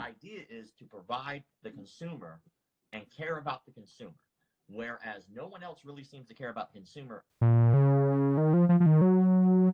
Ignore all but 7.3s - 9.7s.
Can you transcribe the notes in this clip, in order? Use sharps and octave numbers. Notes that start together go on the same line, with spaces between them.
A#2
C#3
D#3
F3
F3
F3
D#3
F#3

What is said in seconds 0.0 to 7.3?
idea is to provide the consumer and care about the consumer. Whereas no one else really seems to care about the consumer.